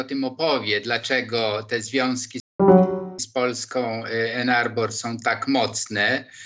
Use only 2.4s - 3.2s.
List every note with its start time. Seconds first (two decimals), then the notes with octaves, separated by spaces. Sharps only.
2.59 G3
2.68 F#3